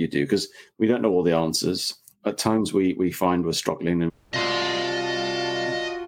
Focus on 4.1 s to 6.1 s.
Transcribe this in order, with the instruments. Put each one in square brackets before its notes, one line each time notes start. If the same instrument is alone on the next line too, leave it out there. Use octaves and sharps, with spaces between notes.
[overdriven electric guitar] C2 [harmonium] F4 F#4 [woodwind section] D5 F5 A5 [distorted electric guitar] D#5 C6